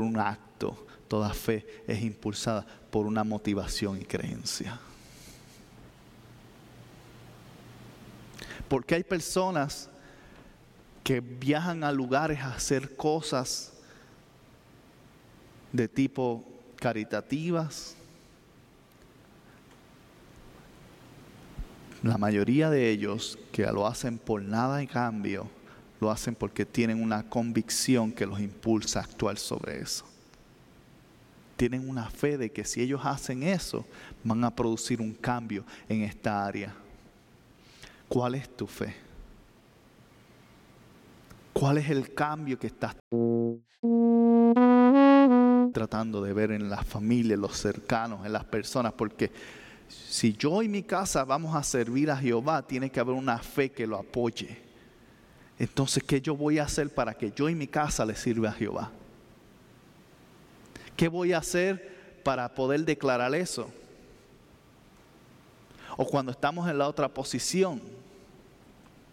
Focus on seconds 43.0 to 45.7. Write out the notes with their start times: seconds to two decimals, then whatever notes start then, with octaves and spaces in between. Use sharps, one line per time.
43.12 A#2
43.84 A#3
44.56 B3
44.92 C#4
45.28 B3